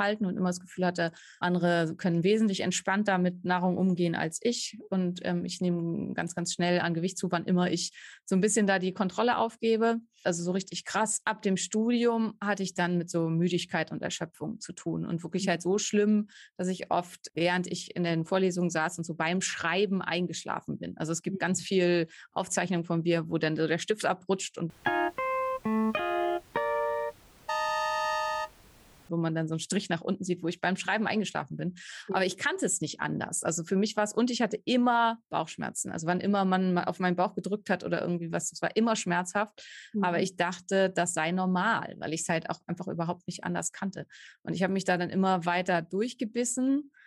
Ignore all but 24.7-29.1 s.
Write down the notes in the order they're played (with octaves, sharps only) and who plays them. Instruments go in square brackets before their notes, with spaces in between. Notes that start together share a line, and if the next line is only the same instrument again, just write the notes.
[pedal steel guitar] D#4 F4 G#5
C5
A3
F4 G#4 D#5
A#4 D5
[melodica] D#5 A5 A#5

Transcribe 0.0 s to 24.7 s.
halten und immer das Gefühl hatte, andere können wesentlich entspannter mit Nahrung umgehen als ich. Und ähm, ich nehme ganz, ganz schnell an Gewicht zu, wann immer ich so ein bisschen da die Kontrolle aufgebe. Also so richtig krass. Ab dem Studium hatte ich dann mit so Müdigkeit und Erschöpfung zu tun und wirklich halt so schlimm, dass ich oft, während ich in den Vorlesungen saß und so beim Schreiben eingeschlafen bin. Also es gibt ganz viel Aufzeichnungen von mir, wo dann so der Stift abrutscht und